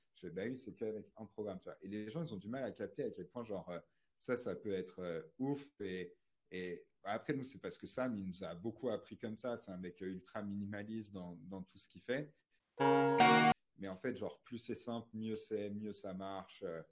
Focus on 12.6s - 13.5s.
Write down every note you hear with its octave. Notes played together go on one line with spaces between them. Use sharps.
C#3 A#4
D#3 A#3 F#4